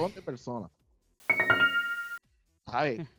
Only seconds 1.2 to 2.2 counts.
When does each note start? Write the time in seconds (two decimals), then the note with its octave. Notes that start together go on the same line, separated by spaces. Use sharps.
1.30 C#7
1.40 A#6
1.50 F6
1.60 F7